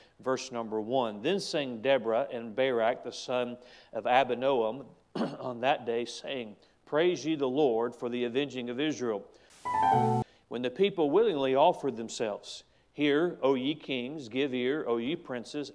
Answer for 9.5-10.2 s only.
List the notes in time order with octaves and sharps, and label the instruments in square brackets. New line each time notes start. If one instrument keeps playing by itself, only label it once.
[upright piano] B5
A5
G5
B2 A3 F#5